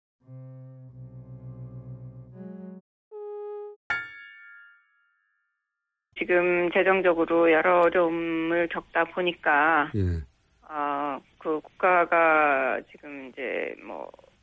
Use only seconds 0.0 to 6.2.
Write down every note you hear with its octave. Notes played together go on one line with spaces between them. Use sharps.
C3
B1 C3
F#3 G#3
G#4
F6 G#6 A6 C#7